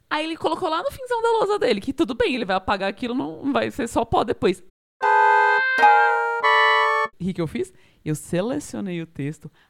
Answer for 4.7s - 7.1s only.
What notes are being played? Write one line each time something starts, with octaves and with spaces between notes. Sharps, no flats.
G#4 B4 C5 A5
A#4 D#5 G#5 D#6 F6
A4 D5 B5 C#6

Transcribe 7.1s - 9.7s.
E o que eu fiz? Eu selecionei o texto,